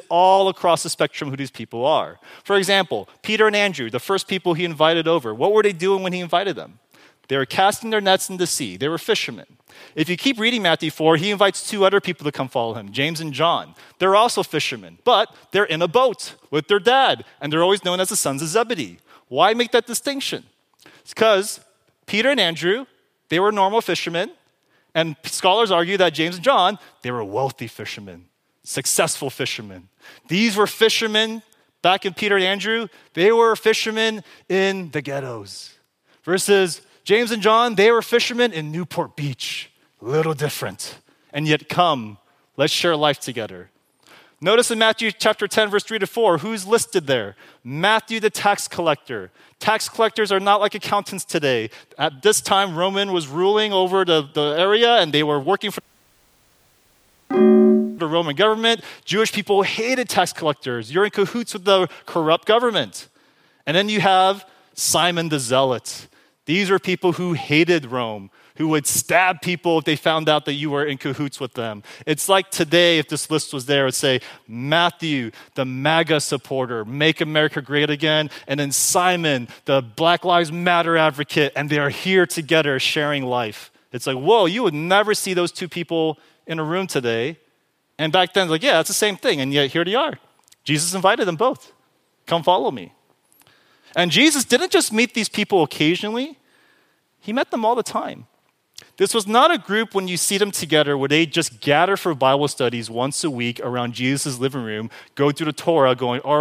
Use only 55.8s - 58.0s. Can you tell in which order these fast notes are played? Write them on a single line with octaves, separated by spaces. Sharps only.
C#4 F#4 A3